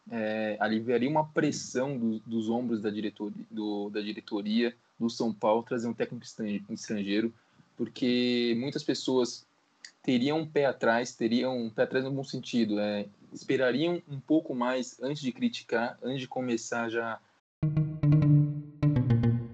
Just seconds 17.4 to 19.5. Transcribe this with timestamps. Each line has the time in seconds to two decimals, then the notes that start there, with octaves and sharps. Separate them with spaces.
17.63 D#3
17.77 D#3
18.03 D3
18.12 D#3
18.22 D3
18.83 D3
18.96 B2
19.10 A#2
19.23 A#2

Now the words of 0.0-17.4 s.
é, aliviaria uma pressão do, dos ombros da diretoria, do, da diretoria do São Paulo trazer um técnico estrangeiro porque muitas pessoas teriam um pé atrás, teriam um pé atrás no bom sentido, é, esperariam um pouco mais antes de criticar, antes de começar já